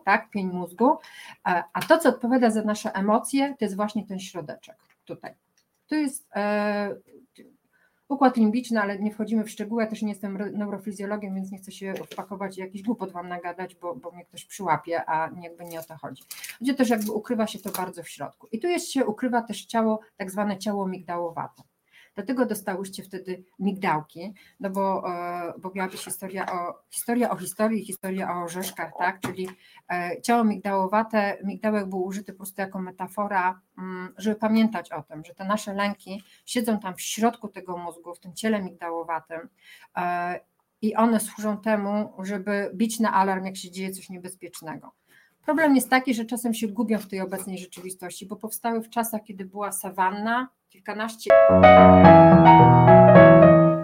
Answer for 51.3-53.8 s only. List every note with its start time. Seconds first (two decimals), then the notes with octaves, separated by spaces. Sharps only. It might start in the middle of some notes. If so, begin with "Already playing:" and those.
Already playing: C#5 E5
51.49 F#2
51.63 D#5 F#5
51.77 F#2
52.04 E2 E5 G#5
52.32 E2
52.45 F#5 A#5
52.59 B2
52.87 F#3 E5 G#5
53.08 D#5
53.15 E2 C#5 E5
53.42 E2 D#5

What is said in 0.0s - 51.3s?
tak, pień mózgu. E, a to, co odpowiada za nasze emocje, to jest właśnie ten środeczek tutaj. To jest układ limbiczny, ale nie wchodzimy w szczegóły, ja też nie jestem neurofizjologiem, więc nie chcę się wpakować i jakiś głupot Wam nagadać, bo, bo mnie ktoś przyłapie, a jakby nie o to chodzi. Chodzi też jakby ukrywa się to bardzo w środku. I tu jest się ukrywa też ciało, tak zwane ciało migdałowate. Dlatego dostałyście wtedy migdałki, no bo, e, bo miała być historia o, historia o historii, historia o orzeszkach, tak? Czyli e, ciało migdałowate, migdałek był użyty po prostu jako metafora, mm, żeby pamiętać o tym, że te nasze lęki siedzą tam w środku tego mózgu, w tym ciele migdałowatym e, i one służą temu, żeby bić na alarm, jak się dzieje coś niebezpiecznego. Problem jest taki, że czasem się gubią w tej obecnej rzeczywistości, bo powstały w czasach, kiedy była sawanna, kilkanaście